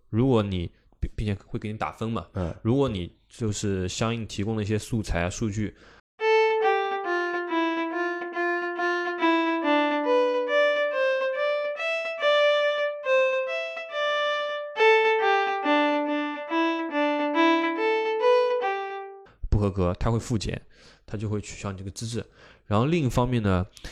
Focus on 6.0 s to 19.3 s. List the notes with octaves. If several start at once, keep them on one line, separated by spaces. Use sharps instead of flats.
A4
G4
F4
E4
F4
F4
F4
E4
D4
B4
D5
C5
D5
E5
D5
C5
E5
D5
A4
G4
D4
D4
E4
D4
E4
A4
B4
G4